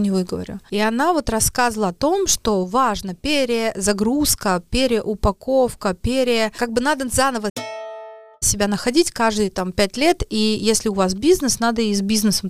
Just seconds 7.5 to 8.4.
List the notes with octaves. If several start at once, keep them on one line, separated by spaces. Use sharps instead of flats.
A4 D#5 E5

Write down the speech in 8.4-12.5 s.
себя находить каждые там пять лет, и если у вас бизнес, надо и с бизнесом